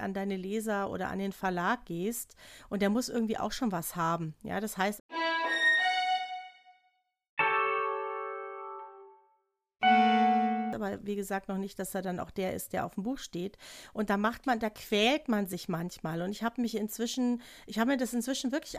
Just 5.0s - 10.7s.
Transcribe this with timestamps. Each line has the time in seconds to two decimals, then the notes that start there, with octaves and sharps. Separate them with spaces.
5.13 E4
5.48 A#6
5.82 F#5
7.39 G4 A4 C#5 A5
9.83 A3 A#3 F#5